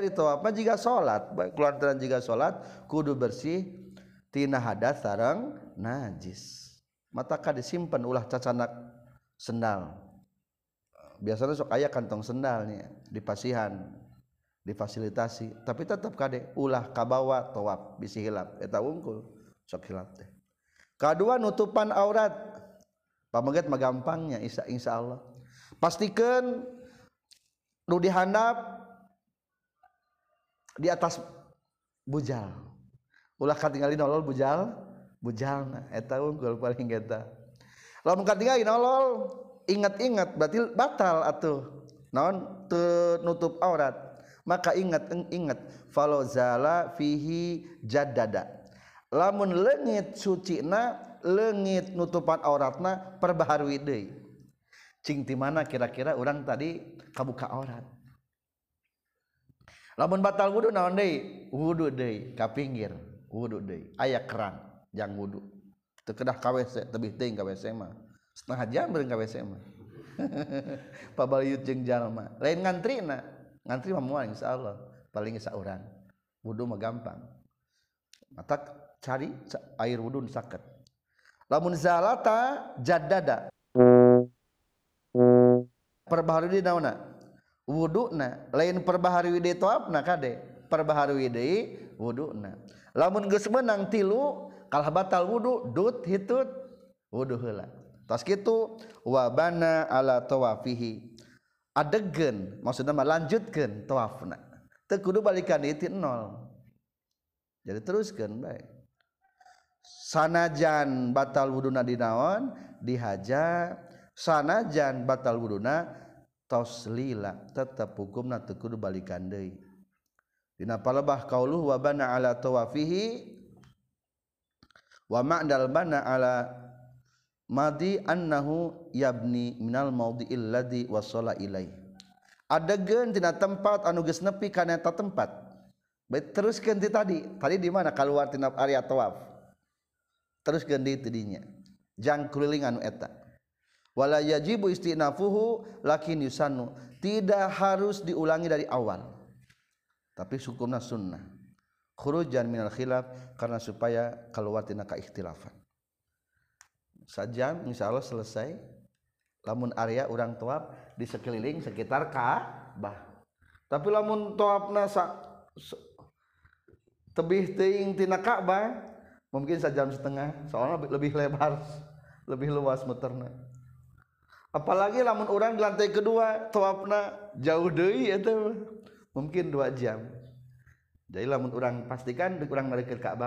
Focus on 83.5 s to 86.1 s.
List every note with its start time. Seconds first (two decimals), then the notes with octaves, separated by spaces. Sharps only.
83.77 B2
85.15 B2